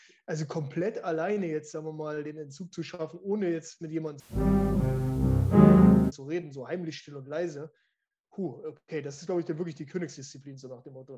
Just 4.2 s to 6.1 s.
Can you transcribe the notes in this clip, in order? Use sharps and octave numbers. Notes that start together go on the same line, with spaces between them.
G#1 G3
C3
C2 G2
D#2 D#3 F#3 G#3
C3